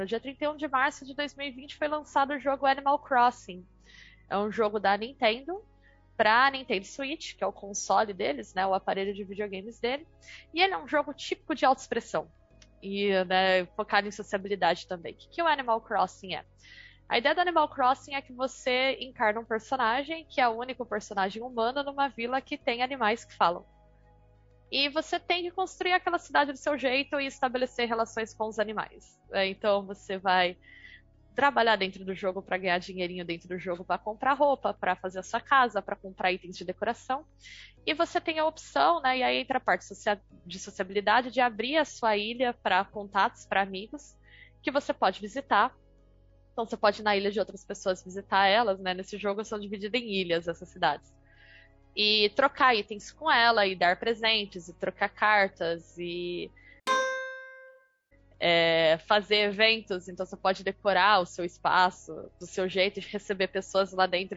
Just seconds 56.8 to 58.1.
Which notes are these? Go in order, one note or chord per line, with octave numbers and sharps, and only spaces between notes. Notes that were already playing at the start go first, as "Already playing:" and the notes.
C5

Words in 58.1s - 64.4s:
é, fazer eventos. Então você pode decorar o seu espaço do seu jeito, de receber pessoas lá dentro